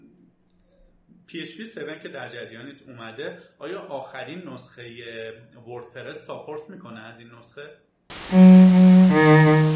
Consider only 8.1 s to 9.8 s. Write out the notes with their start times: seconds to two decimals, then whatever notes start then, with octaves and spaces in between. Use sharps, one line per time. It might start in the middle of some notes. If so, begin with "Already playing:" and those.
8.31 F#3
8.72 F#3
9.13 D#3